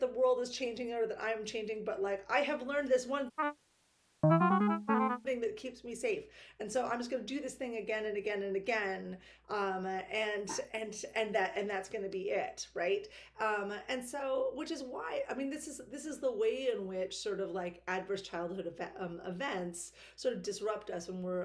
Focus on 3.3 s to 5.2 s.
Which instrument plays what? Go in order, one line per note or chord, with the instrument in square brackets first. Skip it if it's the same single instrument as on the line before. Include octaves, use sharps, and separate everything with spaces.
[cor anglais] D#4
D4
[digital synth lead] D#3
[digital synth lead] E3 [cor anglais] E4
[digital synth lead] F#3 [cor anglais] F4
[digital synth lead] G3 [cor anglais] F#4
[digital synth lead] G#3 [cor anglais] G#4
[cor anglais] E4
[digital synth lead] A3 [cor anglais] C#4
[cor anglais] B3
C4
B3